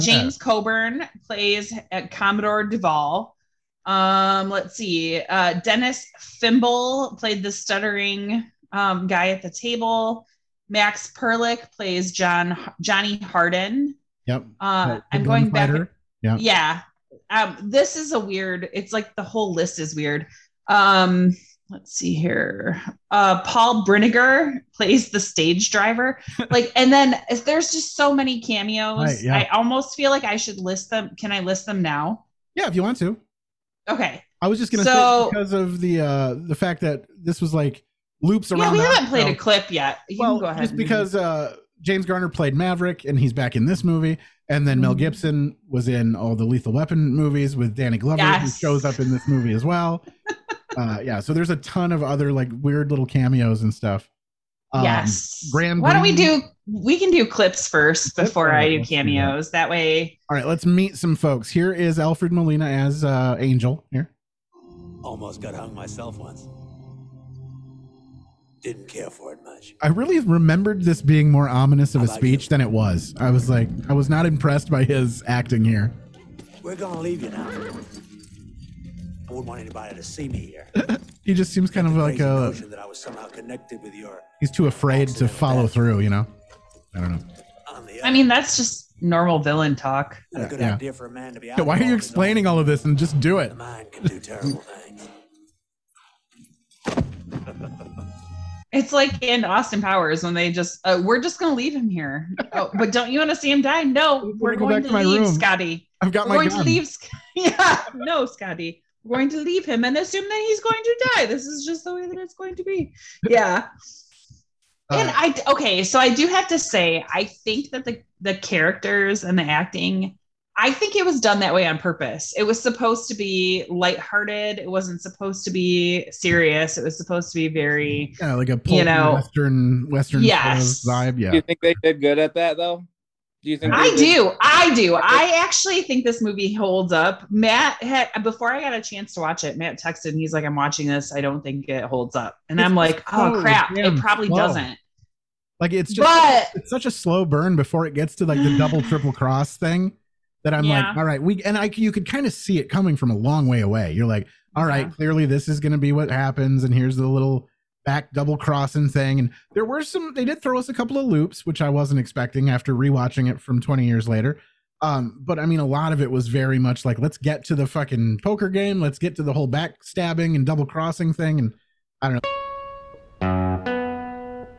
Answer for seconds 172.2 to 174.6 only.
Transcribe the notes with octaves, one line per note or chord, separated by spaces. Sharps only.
C#5
F#2
B3